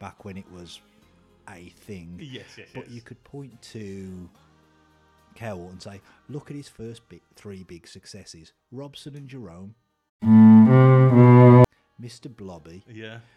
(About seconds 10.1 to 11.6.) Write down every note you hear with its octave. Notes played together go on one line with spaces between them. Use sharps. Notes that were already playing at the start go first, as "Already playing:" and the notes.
A2
C3
B2